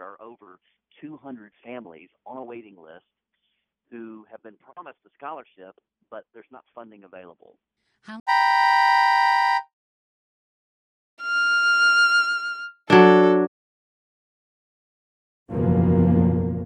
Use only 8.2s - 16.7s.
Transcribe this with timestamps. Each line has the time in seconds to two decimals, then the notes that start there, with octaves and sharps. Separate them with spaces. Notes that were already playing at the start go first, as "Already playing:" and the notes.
8.28 G5 A#5 B5
11.22 F6
12.90 F#3 D4 A4
15.51 F#1 B1 E2 B2 F3 A#3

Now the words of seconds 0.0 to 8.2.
are over 200 families on a waiting list who have been promised a scholarship, but there's not funding available. How